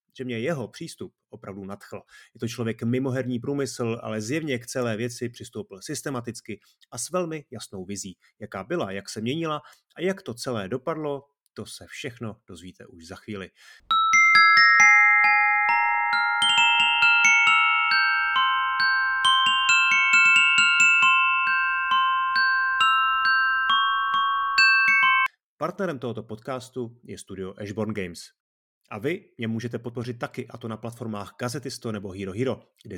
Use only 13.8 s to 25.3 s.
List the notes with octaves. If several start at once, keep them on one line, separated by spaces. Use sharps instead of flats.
E6
C7
E6 G#6
A#6
G#5 C7
G#5
A#5
F6
G7
F7
A#5 E7
F7
F6 E7
C#7
E6 F7
G6
C6
G6
C6 G7
F7
F6 E7
C#7
F6 E7
E7
F7
F6 F7
E7
C6 E7
G6
C6
G6
E6 F7
G6
C#6
C#6
G6 E7
C#7
C6